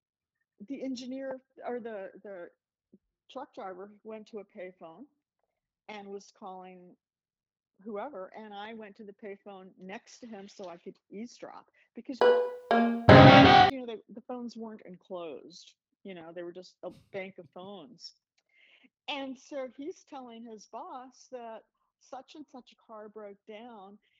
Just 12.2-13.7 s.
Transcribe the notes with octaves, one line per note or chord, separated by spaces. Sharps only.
B4
A#3
G2 C#3 F#3 G#3 C4
G3 C#4
G4 F#5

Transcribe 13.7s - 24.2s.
you know they, the phones weren't enclosed you know they were just a bank of phones. And so he's telling his boss that such and such a car broke down